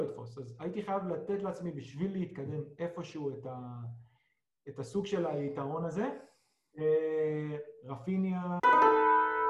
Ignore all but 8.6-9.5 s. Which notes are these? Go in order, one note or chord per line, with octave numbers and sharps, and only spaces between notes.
B4
D#4
A4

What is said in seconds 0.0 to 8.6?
אתפוס. אז הייתי חייב לתת לעצמי, בשביל להתקדם איפשהו את, ה, את הסוג של היתרון הזה. רפיניה